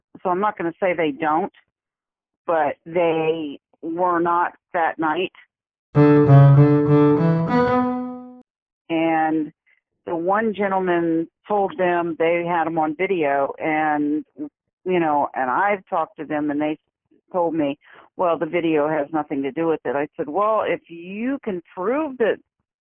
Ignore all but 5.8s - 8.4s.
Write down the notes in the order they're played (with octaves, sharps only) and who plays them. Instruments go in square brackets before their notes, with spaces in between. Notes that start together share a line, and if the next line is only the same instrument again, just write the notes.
[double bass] D3
C#3
D3
D3
E3
B3